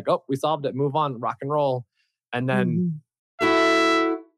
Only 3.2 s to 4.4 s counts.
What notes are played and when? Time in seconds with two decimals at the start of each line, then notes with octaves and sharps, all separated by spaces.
3.41 E4 F#4 A4 E5